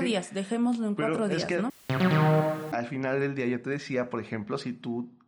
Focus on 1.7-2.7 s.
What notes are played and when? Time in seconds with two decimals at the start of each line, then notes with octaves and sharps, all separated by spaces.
1.90 C3
2.00 F#3
2.11 D#3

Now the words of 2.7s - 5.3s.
al final del día yo te decía, por ejemplo, si tú